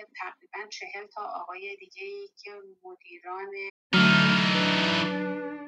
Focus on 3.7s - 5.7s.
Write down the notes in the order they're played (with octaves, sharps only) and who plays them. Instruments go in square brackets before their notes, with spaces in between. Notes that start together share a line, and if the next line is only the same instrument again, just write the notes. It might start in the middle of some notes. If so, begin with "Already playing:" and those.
[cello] D3 A3 [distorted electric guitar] E3 D#4 [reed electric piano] F#3 [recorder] F6
[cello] D4 [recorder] B4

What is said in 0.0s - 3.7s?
تقریبا چهل تا آقای دیگه ای که مدیران